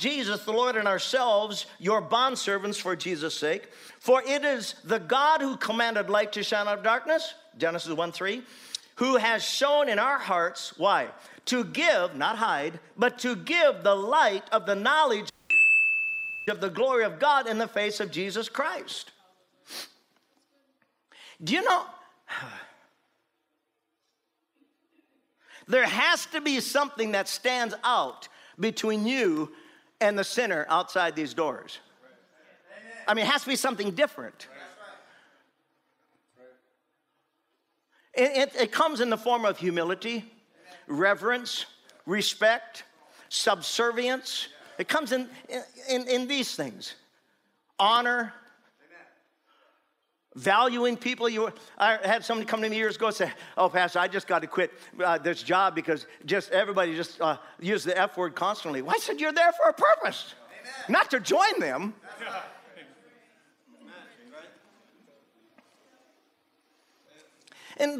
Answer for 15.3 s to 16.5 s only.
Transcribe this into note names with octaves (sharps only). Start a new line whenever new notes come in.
E7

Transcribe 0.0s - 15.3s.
Jesus, the Lord, and ourselves, your bondservants for Jesus' sake. For it is the God who commanded light to shine out of darkness, Genesis 1 3, who has shown in our hearts, why? to give, not hide, but to give the light of the knowledge